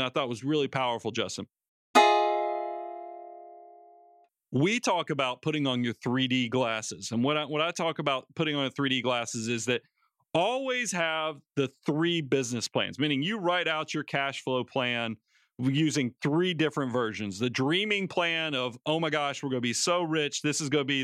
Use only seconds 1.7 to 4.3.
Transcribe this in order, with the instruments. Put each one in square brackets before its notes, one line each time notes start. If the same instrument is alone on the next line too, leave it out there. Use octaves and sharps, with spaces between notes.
[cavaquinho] F4 G#4 D#5 E5